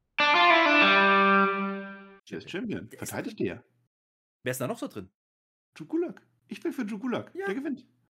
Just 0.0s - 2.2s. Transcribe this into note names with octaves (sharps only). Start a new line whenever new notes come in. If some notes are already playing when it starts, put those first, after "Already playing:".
D4
F4
E4
D4
G3